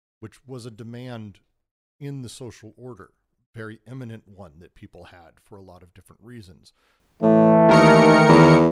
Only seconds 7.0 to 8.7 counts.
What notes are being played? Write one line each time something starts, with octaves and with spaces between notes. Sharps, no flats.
A2 E3 A3
D#2 D#3 A#4 C#7
E2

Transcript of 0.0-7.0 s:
which was a demand in the social order, very eminent one that people had for a lot of different reasons.